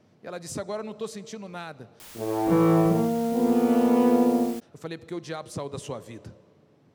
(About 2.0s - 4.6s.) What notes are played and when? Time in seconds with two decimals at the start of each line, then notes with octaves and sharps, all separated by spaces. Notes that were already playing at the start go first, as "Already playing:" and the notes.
2.17 A2
2.47 E3
2.94 A#3
3.32 F2 B3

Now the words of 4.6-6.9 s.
Eu falei: Porque o diabo saiu da sua vida.